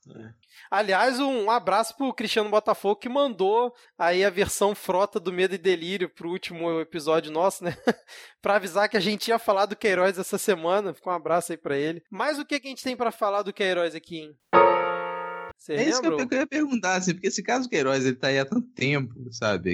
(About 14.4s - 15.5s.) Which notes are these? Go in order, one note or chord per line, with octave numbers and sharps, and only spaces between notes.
F3 A4 A#4 C#5 A#5 D#6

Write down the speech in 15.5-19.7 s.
Você é isso que eu, eu, ia perguntar, assim, porque esse caso Queiroz, ele tá aí há tanto tempo, sabe?